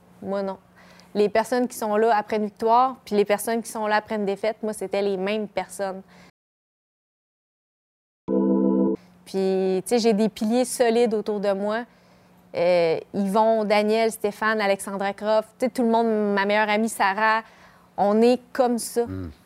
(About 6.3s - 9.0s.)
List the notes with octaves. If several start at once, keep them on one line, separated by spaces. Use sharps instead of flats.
G3 C4 E4 A4 B4